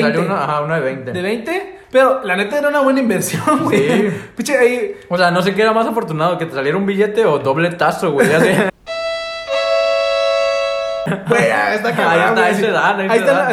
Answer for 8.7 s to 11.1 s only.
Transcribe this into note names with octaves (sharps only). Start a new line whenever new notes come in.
E5
C#5 E5